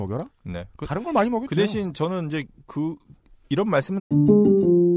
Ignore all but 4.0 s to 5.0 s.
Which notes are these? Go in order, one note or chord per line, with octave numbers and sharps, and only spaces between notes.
D3 D4
G#3 G#4
G3 G4
F3 F4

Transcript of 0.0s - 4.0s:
먹여라. 네. 그, 다른 걸 많이 먹여도 그 대신 저는 이제 그 이런 말씀은